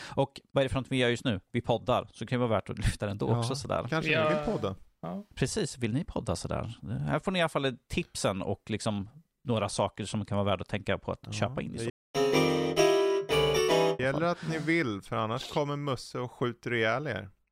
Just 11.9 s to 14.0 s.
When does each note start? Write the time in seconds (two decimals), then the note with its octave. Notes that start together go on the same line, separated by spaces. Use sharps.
12.15 C#3 C4
12.32 F2 D#3 G3 C4 D6
12.77 G3 E4 F4 G4 D#5 E5
13.29 C2 D3 C#4 D5 B5
13.54 F#4 A4 A#5 D6
13.69 E3 G3 C#4 D#4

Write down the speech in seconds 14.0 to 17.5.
gäller fall. att ni vill, för annars kommer Musse och skjuter ihjäl er.